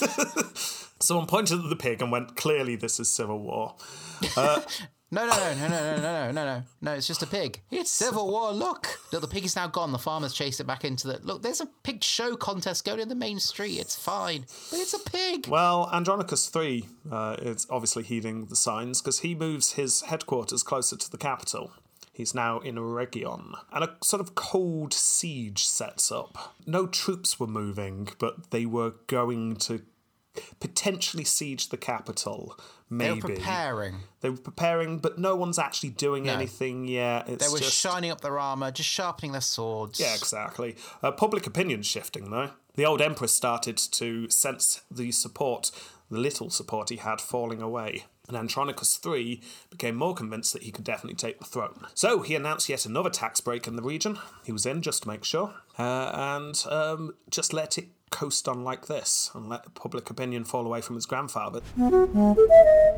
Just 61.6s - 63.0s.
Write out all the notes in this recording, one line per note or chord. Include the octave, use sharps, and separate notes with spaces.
B3
F#4
G#3
A4
E5
D#5